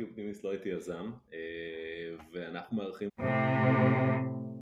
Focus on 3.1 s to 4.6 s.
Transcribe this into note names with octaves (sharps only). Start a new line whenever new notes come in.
A2 C3